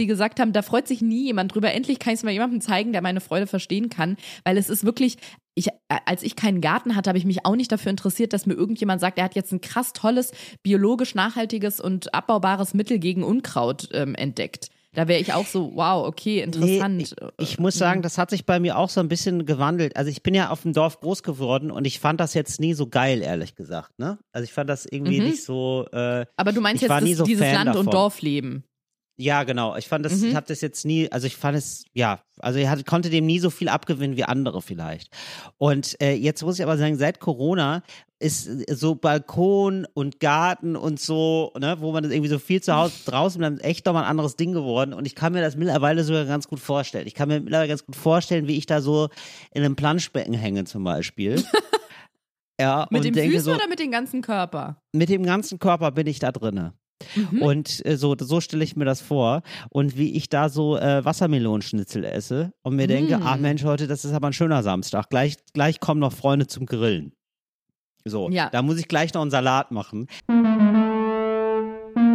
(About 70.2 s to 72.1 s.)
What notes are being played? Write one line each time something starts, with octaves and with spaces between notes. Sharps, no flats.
A#3
A3
G#3
A3
A#3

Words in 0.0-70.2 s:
sie gesagt haben, da freut sich nie jemand drüber. Endlich kann ich es mal jemandem zeigen, der meine Freude verstehen kann, weil es ist wirklich ich, als ich keinen Garten hatte, habe ich mich auch nicht dafür interessiert, dass mir irgendjemand sagt, er hat jetzt ein krass tolles, biologisch nachhaltiges und abbaubares Mittel gegen Unkraut ähm, entdeckt. Da wäre ich auch so, wow, okay, interessant. Nee, ich, ich muss sagen, das hat sich bei mir auch so ein bisschen gewandelt. Also ich bin ja auf dem Dorf groß geworden und ich fand das jetzt nie so geil, ehrlich gesagt. Ne? Also ich fand das irgendwie Mhm. nicht so. Äh, Aber du meinst jetzt das, so dieses Fan Land- und davon. Dorfleben. Ja, genau. Ich fand das, Mhm. ich habe das jetzt nie, also ich fand es, ja, also ich hatte, konnte dem nie so viel abgewinnen wie andere vielleicht. Und äh, jetzt muss ich aber sagen, seit Corona ist äh, so Balkon und Garten und so, ne, wo man das irgendwie so viel zu Hause draußen bleibt, echt nochmal ein anderes Ding geworden. Und ich kann mir das mittlerweile sogar ganz gut vorstellen. Ich kann mir mittlerweile ganz gut vorstellen, wie ich da so in einem Planschbecken hänge zum Beispiel. ja, Mit und dem denke Füßen so, oder mit dem ganzen Körper? mit dem ganzen Körper bin ich da drinne. Mhm. Und äh, so, so stelle ich mir das vor. Und wie ich da so äh, Wassermelonenschnitzel esse und mir denke, Mm. ach Mensch, heute, das ist aber ein schöner Samstag. Gleich, gleich kommen noch Freunde zum Grillen. So, Ja. da muss ich gleich noch einen Salat machen.